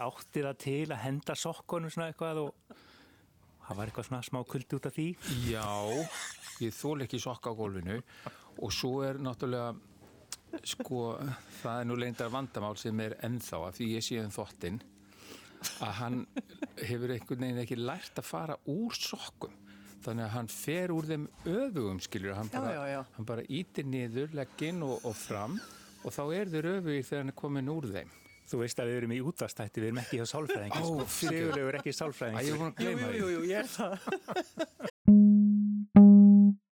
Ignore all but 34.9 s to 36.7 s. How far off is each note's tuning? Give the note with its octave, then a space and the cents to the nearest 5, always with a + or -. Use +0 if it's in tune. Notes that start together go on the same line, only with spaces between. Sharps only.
G#3 -5
G#3 -45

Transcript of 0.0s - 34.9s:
átti það til að henda sokkonum svona eitthvað og það var eitthvað svona smá kuldi út af því. Já, ég þól ekki sokka á gólfinu. Og svo er náttúrulega sko, það er nú leindar vandamál sem er ennþá að því ég sé um þottinn að hann hefur einhvern veginn ekki lært að fara úr sokkum. Þannig að hann fer úr þeim öfugum skilur, hann bara, bara ítir niður, legginn og, og fram og þá er þeir öfugir þegar hann er komin úr þeim Þú veist að við erum í útvastætti, við erum ekki hjá sálfræðingi. Ó, sko. Sigurlegur er ekki sálfræðingi. Jú, jú, jú, jú, ég er það.